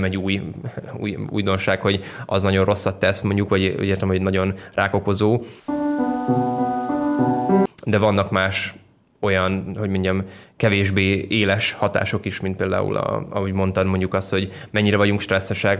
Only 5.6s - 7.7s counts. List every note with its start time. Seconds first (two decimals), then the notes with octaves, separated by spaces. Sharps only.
5.68 D4
5.98 B3
6.28 B2
6.58 B3
6.89 D4
7.18 B2
7.49 G3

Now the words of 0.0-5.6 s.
egy új, új újdonság, hogy az nagyon rosszat tesz, mondjuk, vagy értem, hogy nagyon rákokozó,